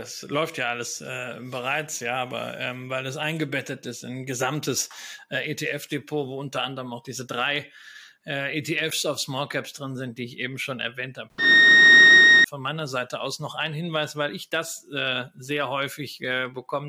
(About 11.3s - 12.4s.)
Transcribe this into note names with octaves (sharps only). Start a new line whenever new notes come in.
A#6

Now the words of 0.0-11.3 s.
Das läuft ja alles äh, bereits, ja, aber ähm, weil es eingebettet ist in ein gesamtes äh, ETF-Depot, wo unter anderem auch diese drei äh, ETFs auf Small Caps drin sind, die ich eben schon erwähnt habe.